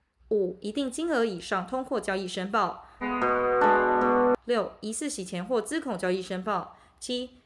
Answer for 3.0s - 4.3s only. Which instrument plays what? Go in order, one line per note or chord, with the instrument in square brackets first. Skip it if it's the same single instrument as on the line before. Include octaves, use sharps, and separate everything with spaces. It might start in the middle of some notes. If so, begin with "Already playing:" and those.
Already playing: [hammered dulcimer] G#3 B3
B2
G#3 D4
B2